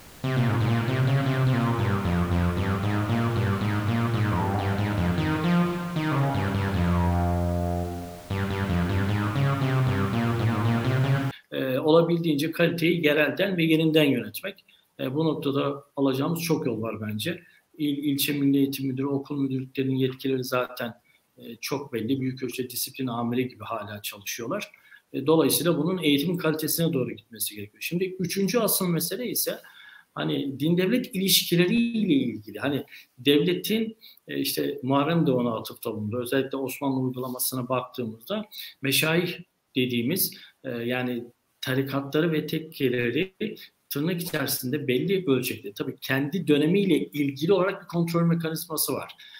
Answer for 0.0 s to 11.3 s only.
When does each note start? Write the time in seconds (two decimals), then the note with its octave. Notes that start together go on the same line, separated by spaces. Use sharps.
0.24 C3
0.36 A#2
0.48 G#2
0.60 G#2
0.68 A#2
0.88 C3
1.07 C#3
1.26 C3
1.47 C3
1.53 A#2
1.79 G2
2.05 F2
2.31 F2
2.57 G2
2.83 G#2
3.09 A#2
3.36 G2
3.61 G#2
3.88 A#2
4.14 G#2
4.31 F2
4.40 G2
4.54 G#2
4.59 G2
4.78 G#2
4.98 F2
5.18 D#3
5.44 F3
5.96 D#3
6.11 C3
6.15 C#3
6.35 G2
6.55 G2
6.74 F2
8.30 G2
8.50 G2
8.69 F2
8.89 G2
9.09 G#2
9.35 C#3
9.61 C3
9.87 G2
10.13 A#2
10.39 G#2
10.47 A#2
10.54 G#2
10.65 A#2
10.85 C3
11.04 C#3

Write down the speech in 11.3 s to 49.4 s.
e, olabildiğince kaliteyi yerelden ve yerinden yönetmek. E, bu noktada alacağımız çok yol var bence il, ilçe milli eğitim müdürü, okul müdürlüklerinin yetkileri zaten e, çok belli. Büyük ölçüde disiplin amiri gibi hala çalışıyorlar. E, dolayısıyla bunun eğitimin kalitesine doğru gitmesi gerekiyor. Şimdi üçüncü asıl mesele ise hani din devlet ilişkileriyle ilgili. Hani devletin e, işte Muharrem de ona atıfta bulundu. Özellikle Osmanlı uygulamasına baktığımızda meşayih dediğimiz e, yani tarikatları ve tekkeleri tırnak içerisinde belli ölçekte tabii kendi dönemiyle ilgili olarak bir kontrol mekanizması var.